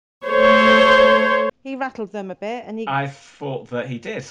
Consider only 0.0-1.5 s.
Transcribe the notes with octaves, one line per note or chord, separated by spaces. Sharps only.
A3 C5 C#5